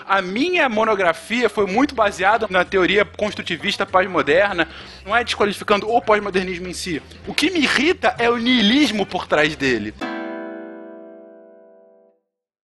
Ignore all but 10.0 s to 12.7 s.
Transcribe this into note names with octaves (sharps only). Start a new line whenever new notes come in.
G3 A3 B3 C4 E4